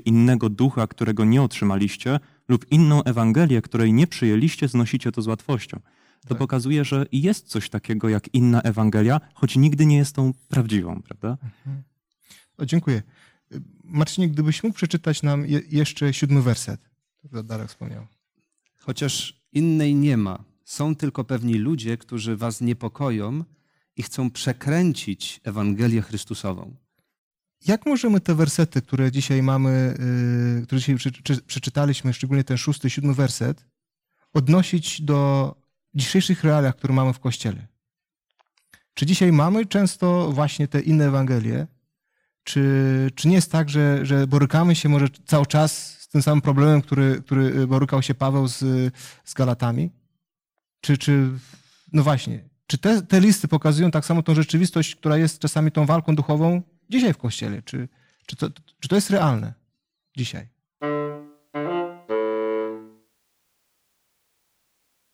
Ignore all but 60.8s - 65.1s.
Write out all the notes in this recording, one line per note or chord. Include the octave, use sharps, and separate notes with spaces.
D3
D3
F3
A2